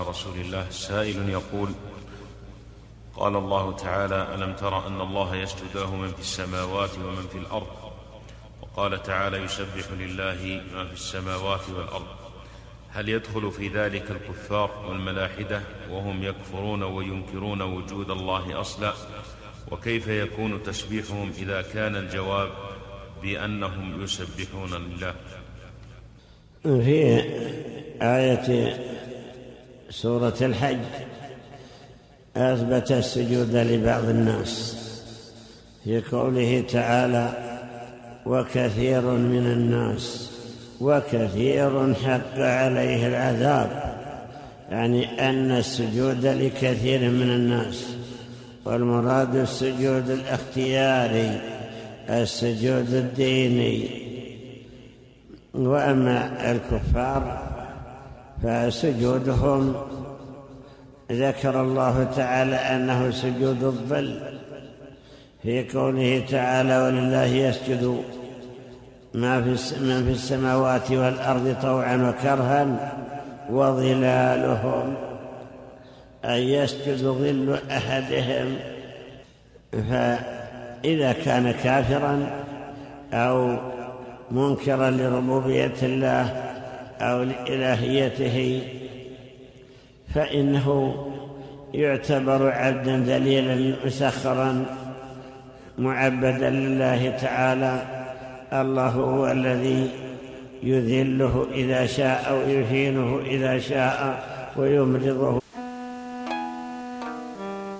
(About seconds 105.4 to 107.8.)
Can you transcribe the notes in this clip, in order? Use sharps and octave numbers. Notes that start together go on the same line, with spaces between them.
B3
E3 G#5
D#3 A#3
G3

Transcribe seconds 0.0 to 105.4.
رسول الله. سائل يقول قال الله تعالى ألم تر أن الله يسجد له من في السماوات ومن في الأرض؟ وقال تعالى يسبح لله ما في السماوات والأرض. هل يدخل في ذلك الكفار والملاحدة وهم يكفرون وينكرون وجود الله أصلا؟ وكيف يكون تسبيحهم إذا كان الجواب بأنهم يسبحون لله؟ في آية سورة الحج أثبت السجود لبعض الناس في قوله تعالى وكثير من الناس وكثير حق عليه العذاب يعني أن السجود لكثير من الناس والمراد السجود الاختياري السجود الديني. وأما الكفار فسجودهم ذكر الله تعالى أنه سجود الظل في قوله تعالى ولله يسجد ما في من في السماوات والأرض طوعا وكرها وظلالهم. أن يسجد ظل أحدهم. فإذا كان كافرا أو منكرا لربوبية الله أو لإلهيته فإنه يعتبر عبدا ذليلا مسخرا معبدا لله تعالى. الله هو الذي يذله إذا شاء أو يهينه إذا شاء ويمرضه